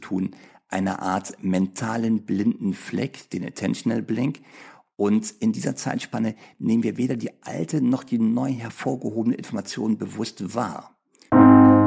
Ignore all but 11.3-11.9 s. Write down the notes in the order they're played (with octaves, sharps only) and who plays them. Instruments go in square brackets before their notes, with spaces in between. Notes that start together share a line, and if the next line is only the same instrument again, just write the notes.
[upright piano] G#2 [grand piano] C4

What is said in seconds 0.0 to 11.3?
tun, eine Art mentalen blinden Fleck, den Attentional Blink. Und in dieser Zeitspanne nehmen wir weder die alte noch die neu hervorgehobene Information bewusst wahr.